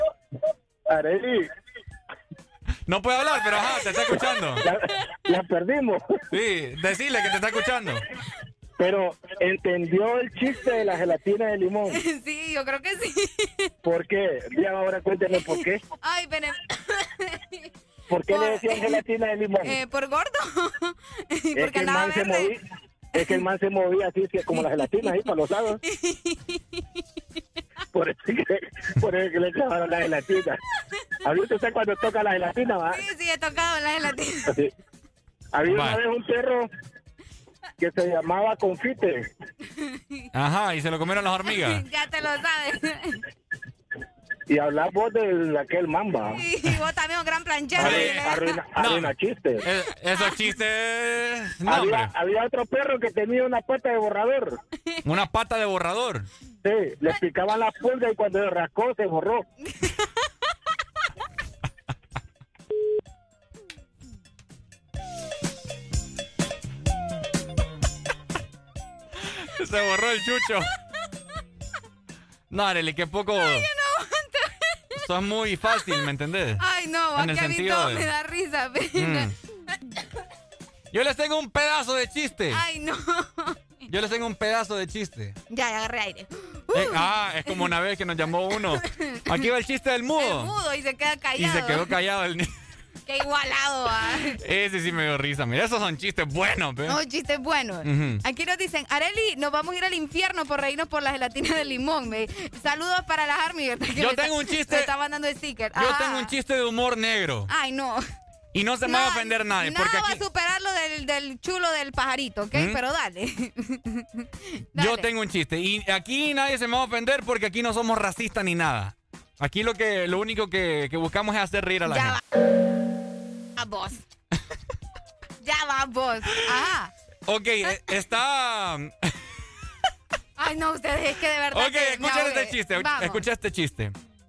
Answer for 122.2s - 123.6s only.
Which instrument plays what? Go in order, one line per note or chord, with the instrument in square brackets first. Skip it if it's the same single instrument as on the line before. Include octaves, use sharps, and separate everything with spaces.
[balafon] F#3 A#3 A#4 B4 C#5 D5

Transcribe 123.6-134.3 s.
va vos. Ya va vos. Ajá. Ok, eh, está. Ay, no, ustedes, es que de verdad. Ok, ahogué. este chiste. Vamos. Escucha este chiste.